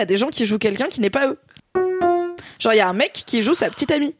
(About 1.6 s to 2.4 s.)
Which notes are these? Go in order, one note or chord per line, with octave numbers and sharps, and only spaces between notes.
F#4
F4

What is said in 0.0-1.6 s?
des gens qui jouent quelqu'un qui n'est pas eux.